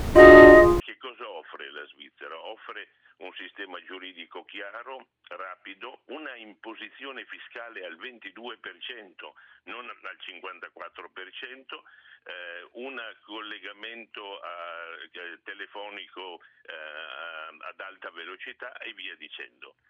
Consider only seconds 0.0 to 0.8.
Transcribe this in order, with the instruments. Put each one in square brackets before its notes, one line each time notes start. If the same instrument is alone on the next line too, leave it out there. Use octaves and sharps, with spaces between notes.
[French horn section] D4 F#4 [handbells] F4 G#4 [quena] D#5